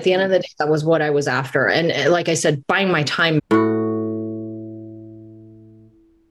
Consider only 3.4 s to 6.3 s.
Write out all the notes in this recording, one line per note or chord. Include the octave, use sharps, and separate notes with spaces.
A2 F#4